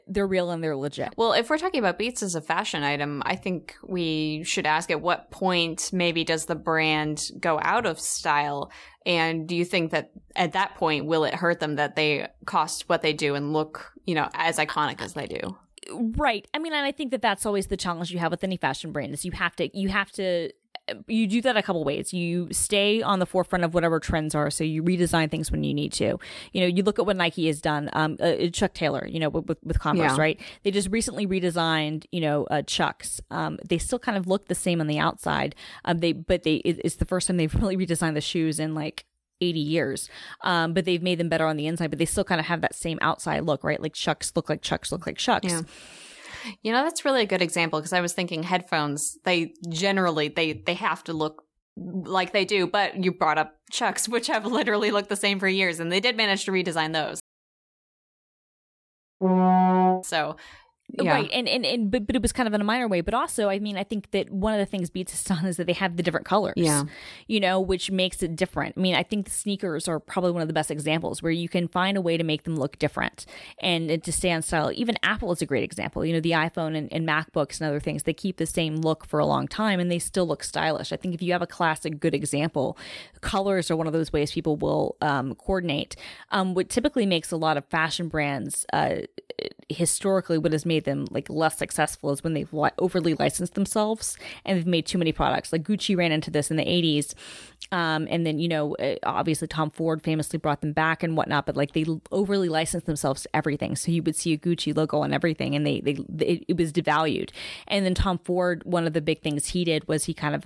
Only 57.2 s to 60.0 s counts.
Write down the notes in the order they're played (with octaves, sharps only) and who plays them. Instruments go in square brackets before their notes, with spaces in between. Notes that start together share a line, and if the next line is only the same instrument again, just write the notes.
[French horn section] F#3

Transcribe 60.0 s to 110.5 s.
So yeah. Right. And, and, and but, but it was kind of in a minor way. But also, I mean, I think that one of the things Beats has done is that they have the different colors. Yeah. You know, which makes it different. I mean, I think the sneakers are probably one of the best examples where you can find a way to make them look different and to stay on style. Even Apple is a great example. You know, the iPhone and, and MacBooks and other things, they keep the same look for a long time and they still look stylish. I think if you have a classic good example, colors are one of those ways people will um, coordinate. Um, what typically makes a lot of fashion brands uh, historically what has made them like less successful is when they've li- overly licensed themselves and they've made too many products. Like Gucci ran into this in the 80s. Um, and then, you know, uh, obviously Tom Ford famously brought them back and whatnot, but like they overly licensed themselves to everything. So you would see a Gucci logo on everything and they, they, it, it was devalued. And then Tom Ford, one of the big things he did was he kind of